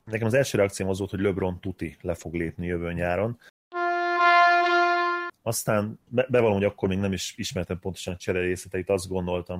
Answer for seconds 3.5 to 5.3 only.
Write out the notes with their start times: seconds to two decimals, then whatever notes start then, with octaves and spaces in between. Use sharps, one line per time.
3.74 F4
4.18 F4
4.64 F4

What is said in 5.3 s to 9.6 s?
Aztán be, bevallom, hogy akkor még nem is ismertem pontosan a csere részleteit, azt gondoltam,